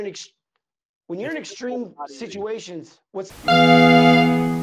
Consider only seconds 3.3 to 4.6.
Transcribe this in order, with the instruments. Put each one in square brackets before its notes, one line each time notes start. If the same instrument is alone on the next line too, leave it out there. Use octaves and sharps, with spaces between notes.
[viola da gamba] E3 B3 G#4 [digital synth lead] F5